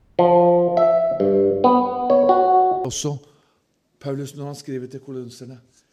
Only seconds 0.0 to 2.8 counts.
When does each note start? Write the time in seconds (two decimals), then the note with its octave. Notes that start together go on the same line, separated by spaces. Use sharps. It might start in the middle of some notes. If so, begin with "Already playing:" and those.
0.19 F3
0.77 E5
1.20 G2
1.64 B3
2.10 C#5
2.29 F#4